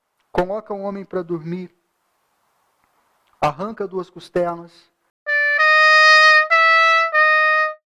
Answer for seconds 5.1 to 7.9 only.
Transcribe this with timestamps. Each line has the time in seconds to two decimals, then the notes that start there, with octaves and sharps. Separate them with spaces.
5.28 D5
5.59 D#5
6.51 E5
7.13 D#5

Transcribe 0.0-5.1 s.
coloca um homem para dormir, arranca duas costelas,